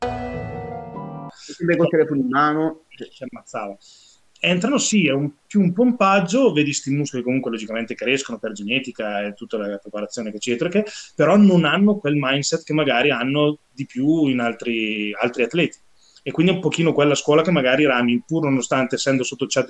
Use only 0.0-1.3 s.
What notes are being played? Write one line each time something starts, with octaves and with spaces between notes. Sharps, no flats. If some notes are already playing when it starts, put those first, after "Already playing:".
A#1 E2 A#2 B3 G4 C#5 E5
A2 D3 E3 F3 A4
A#3 A#4 F#5
F5
D#3 G3 A#3 C#4 G4 B5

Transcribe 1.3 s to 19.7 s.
Sempre col telefono in mano. Si ammazzava entrano sì, è un, più un pompaggio, vedi sti muscoli comunque logicamente crescono per genetica e tutta la preparazione eccetera, che, però non hanno quel mindset che magari hanno di più in altri, altri atleti. E quindi è un pochino quella scuola che magari Rami, pur nonostante essendo sotto Chad